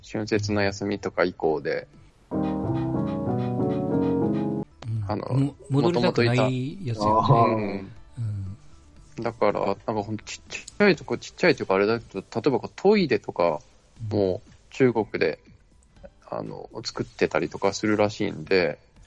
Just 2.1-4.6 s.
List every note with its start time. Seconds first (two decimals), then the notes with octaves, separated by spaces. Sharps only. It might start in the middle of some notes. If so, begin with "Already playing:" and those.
2.31 D#2 D#3 G3 C4 D#4
2.63 C2 C3 E3
2.94 F#2 D#3 G#3 C#4
3.26 B2 G3 B3
3.58 F#2 D3 F#3 A3
3.90 F#2 C#3 F#3 A#3 D#4
4.21 C#3 E3 G#3 C4 D#4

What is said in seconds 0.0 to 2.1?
春節の休みとか以降で。